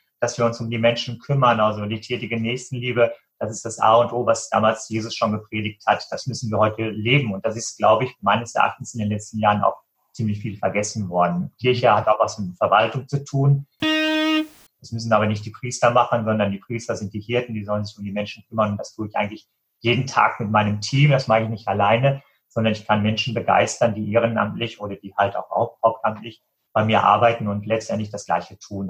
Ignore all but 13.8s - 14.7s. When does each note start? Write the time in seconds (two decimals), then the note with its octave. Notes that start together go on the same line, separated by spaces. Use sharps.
13.83 D#4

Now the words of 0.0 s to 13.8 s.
dass wir uns um die Menschen kümmern, also die tätige Nächstenliebe, das ist das A und O, was damals Jesus schon gepredigt hat. Das müssen wir heute leben. Und das ist, glaube ich, meines Erachtens in den letzten Jahren auch ziemlich viel vergessen worden. Kirche hat auch was mit Verwaltung zu tun.